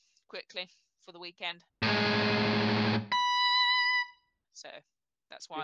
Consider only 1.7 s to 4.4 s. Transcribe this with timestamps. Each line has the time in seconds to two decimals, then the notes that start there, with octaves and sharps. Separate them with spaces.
1.82 A2 G#3
3.12 B5